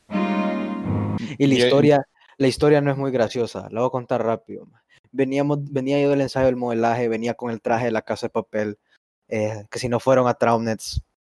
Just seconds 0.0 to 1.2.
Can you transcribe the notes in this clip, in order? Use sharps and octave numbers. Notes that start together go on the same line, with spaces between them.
G3 G#3 A#3 C#4 D#4 F4
F2 G#2 B2 D#3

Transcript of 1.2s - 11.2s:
y la Yo- historia, la historia no es muy graciosa, la voy a contar rápido. Veníamos, venía yo del ensayo del modelaje, venía con el traje de la casa de papel, eh, que si no fueron a Traumnets,